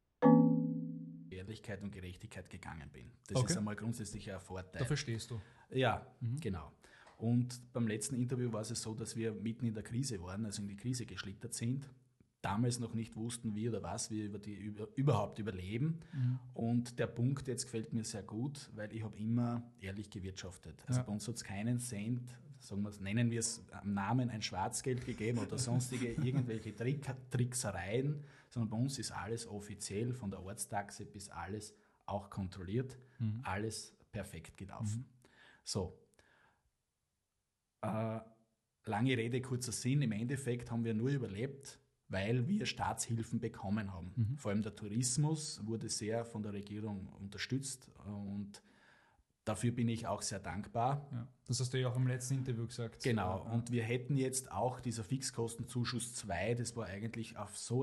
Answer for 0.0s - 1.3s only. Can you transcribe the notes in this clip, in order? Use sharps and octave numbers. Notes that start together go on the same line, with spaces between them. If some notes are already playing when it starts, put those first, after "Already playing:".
E3 A#3 C4 C#4 B4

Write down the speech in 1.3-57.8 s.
Ehrlichkeit und Gerechtigkeit gegangen bin. Das Okay. ist einmal grundsätzlich ein Vorteil. Dafür stehst du. Ja, genau. Und beim letzten Interview war es so, dass wir mitten in der Krise waren, also in die Krise geschlittert sind. Damals noch nicht wussten, wie oder was wir über die über, überhaupt überleben. Und der Punkt jetzt gefällt mir sehr gut, weil ich habe immer ehrlich gewirtschaftet. Also Ja. bei uns hat es keinen Cent, sagen wir, nennen wir es am Namen ein Schwarzgeld gegeben oder sonstige irgendwelche Trick, Tricksereien, sondern bei uns ist alles offiziell von der Ortstaxe bis alles auch kontrolliert, alles perfekt gelaufen. So, äh, lange Rede, kurzer Sinn. Im Endeffekt haben wir nur überlebt, weil wir Staatshilfen bekommen haben. Vor allem der Tourismus wurde sehr von der Regierung unterstützt und dafür bin ich auch sehr dankbar. Ja. Das hast du ja auch im letzten Interview gesagt. Genau, Ja. und wir hätten jetzt auch dieser Fixkostenzuschuss 2, das war eigentlich auf so